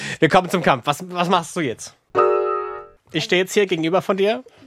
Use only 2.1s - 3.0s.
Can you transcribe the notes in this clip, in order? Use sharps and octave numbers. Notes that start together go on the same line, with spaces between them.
F#4 G#4 A#4 D5 D#6 E6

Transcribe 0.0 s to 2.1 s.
Wir kommen zum Kampf. Was, was machst du jetzt?